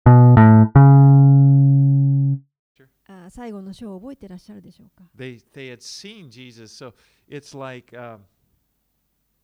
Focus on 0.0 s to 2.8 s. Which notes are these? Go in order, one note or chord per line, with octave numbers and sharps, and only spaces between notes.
B2
A2
C#3